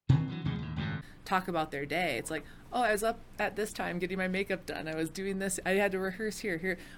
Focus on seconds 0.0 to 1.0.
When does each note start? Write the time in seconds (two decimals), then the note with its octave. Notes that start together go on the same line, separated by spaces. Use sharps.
0.09 A#2 D#3 E3 C4
0.28 D3 E3 F#3
0.45 D2 B2 F3 G#3
0.59 D#2 A2
0.76 G#1 C#2 F#2 A2